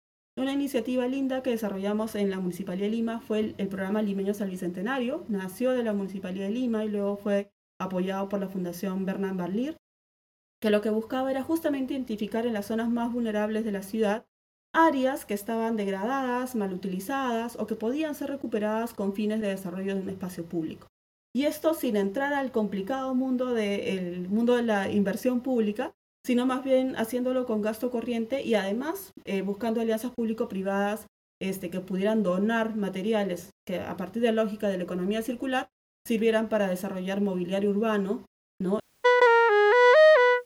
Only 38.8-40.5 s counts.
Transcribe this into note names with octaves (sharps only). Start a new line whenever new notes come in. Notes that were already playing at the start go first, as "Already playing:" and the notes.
B4
B4
A#4
G#4
B4
D#5
B4